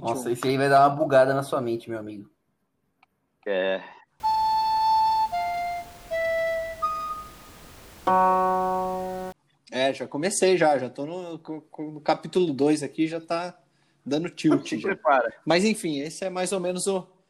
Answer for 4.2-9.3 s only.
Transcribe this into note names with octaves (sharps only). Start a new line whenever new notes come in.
A5
F5
E5
D#6
F#3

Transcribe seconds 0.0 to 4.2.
Nossa, esse aí vai dar uma bugada na sua mente, meu amigo. É,